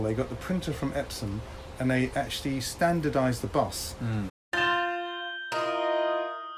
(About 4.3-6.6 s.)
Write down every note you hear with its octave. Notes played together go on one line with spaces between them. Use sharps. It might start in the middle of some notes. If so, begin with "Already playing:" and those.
F4 G6 A6 E7 G7
E4 F4 A#4 D#5 D#6 F6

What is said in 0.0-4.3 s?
They got the printer from Epson and they actually standardized the bus, Mm.